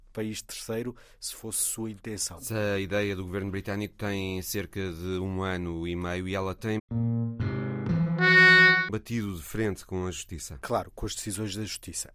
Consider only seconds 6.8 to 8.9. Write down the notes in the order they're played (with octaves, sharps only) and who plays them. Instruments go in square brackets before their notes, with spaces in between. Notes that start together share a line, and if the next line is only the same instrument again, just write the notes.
[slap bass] A#2
G#2 C3
E3 F3
[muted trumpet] F#4